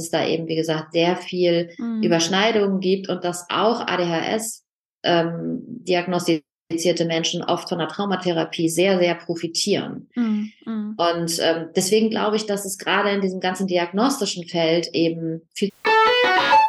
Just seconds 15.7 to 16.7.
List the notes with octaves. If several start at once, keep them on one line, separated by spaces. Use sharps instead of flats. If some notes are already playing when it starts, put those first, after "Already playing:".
A4
B4
F#4
C#5 B5
A5